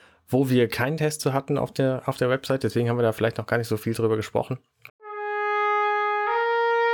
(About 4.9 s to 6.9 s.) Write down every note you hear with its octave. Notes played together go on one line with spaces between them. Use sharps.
G#4
A#4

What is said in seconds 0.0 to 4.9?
wo wir keinen Test zu hatten auf der, auf der Website, deswegen haben wir da vielleicht noch gar nicht so viel drüber gesprochen.